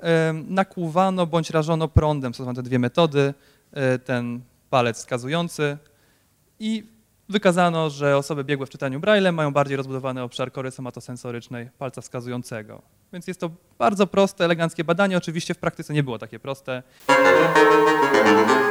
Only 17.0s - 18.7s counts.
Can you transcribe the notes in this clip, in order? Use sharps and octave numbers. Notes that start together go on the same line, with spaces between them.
C#3 C5
F#2
D#3
E3
D#3 A4
D#3
D#3
C#3 G#4
A2
C5
G#2 A4
A2
C3 G#4